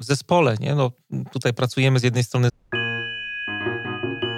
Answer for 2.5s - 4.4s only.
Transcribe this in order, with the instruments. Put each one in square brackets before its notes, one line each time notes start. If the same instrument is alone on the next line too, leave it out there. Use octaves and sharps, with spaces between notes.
[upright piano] A#2 [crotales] G#6 D#7 F#7
[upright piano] G#2
G#2
A#2
G#2 B2
A#2 C#3
[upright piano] A#2 [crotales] F#7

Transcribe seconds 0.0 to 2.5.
zespole, nie? No, tutaj pracujemy z jednej strony